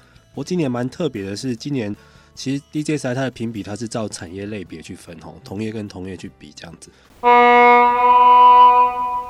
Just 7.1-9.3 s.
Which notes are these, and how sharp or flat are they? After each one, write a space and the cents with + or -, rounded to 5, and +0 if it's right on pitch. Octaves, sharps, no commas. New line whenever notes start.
B3 -35
B3 +0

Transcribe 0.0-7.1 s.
不过今年蛮特别的是，今年。其实 DJSI 它的评比，它是照产业类别去分吼，同业跟同业去比这样子。